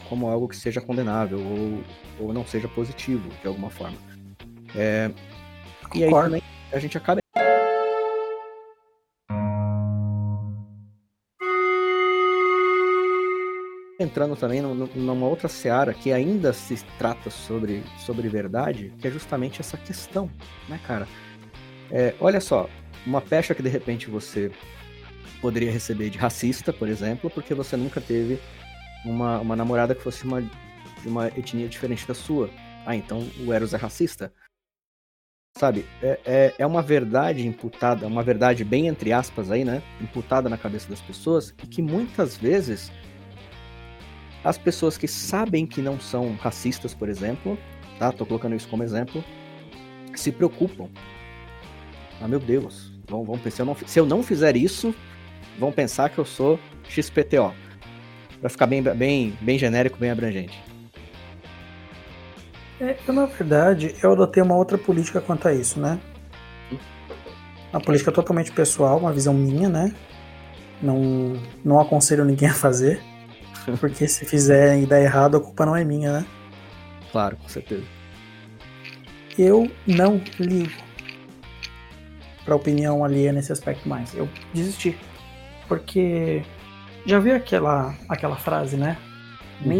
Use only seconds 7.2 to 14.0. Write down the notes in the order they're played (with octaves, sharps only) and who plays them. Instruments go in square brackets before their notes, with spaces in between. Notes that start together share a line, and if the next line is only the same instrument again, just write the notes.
[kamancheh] A4 [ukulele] C#5 F5
[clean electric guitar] G#2
[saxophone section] F#4 [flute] D#6 [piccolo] C7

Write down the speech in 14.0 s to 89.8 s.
entrando também numa outra seara que ainda se trata sobre, sobre verdade, que é justamente essa questão, né, cara? É, olha só, uma pecha que de repente você poderia receber de racista, por exemplo, porque você nunca teve uma, uma namorada que fosse uma, de uma etnia diferente da sua. Ah, então o Eros é racista? Sabe, é, é, é uma verdade imputada, uma verdade bem entre aspas aí, né? Imputada na cabeça das pessoas e que muitas vezes as pessoas que sabem que não são racistas, por exemplo, tá? Tô colocando isso como exemplo, se preocupam. Ah, meu Deus, Vão, vão pensar, se eu, não, se eu não fizer isso, vão pensar que eu sou XPTO. Pra ficar bem, bem, bem genérico, bem abrangente. É, eu, na verdade, eu adotei uma outra política quanto a isso, né? Uma política totalmente pessoal, uma visão minha, né? Não, não aconselho ninguém a fazer. Porque se fizer e dar errado, a culpa não é minha, né? Claro, com certeza. Eu não ligo para opinião alheia nesse aspecto mais. Eu desisti. Porque Já viu aquela, aquela frase, né? Nem